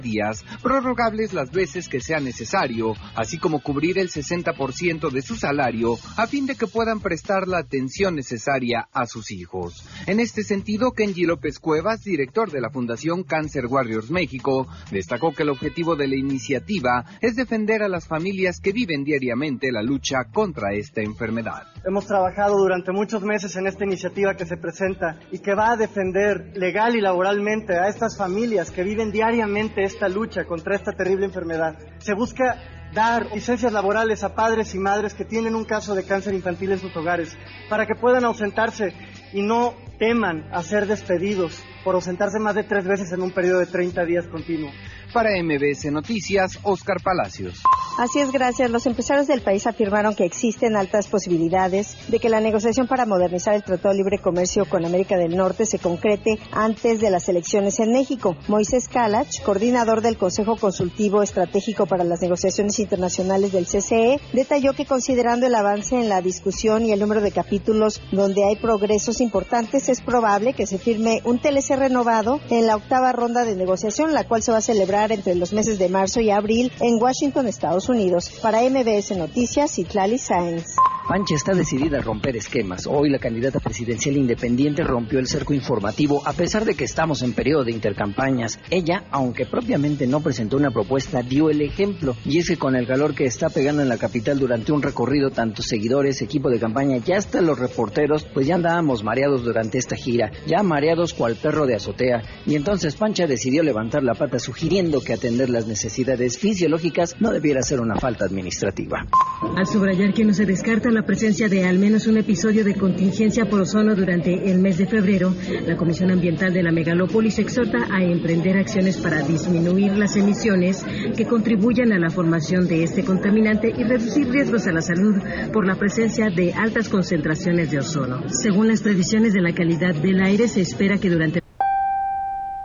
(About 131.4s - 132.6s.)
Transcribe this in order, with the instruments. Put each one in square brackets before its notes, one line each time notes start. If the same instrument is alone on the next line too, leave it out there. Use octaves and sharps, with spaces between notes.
[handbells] G5